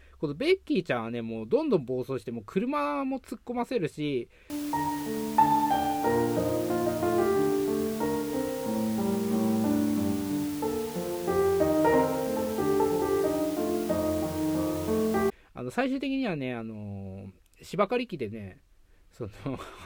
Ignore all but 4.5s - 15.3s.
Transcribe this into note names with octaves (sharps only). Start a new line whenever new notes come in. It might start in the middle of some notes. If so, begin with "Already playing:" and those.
Already playing: D4
D3 A#5
A3
D3 A5
D4 G5
A#2 A#4
F3 D#4
A#2 F4
D#4
A3 F4
G4
D3
A3
D3 A#4
C4
A2
G3
A2
D4
G2
D3
A#3 A4
F3
F2 G4
D#3 D#4
A#4
C4 C5
A3
A4
D3 G4
A4
F3
G4
D4 D#4
A3 F4
F2 D#4
D#3
F2
A3
G4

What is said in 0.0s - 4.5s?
このベッキーちゃんはね、もうどんどん暴走して、も車も突っ込ませるし、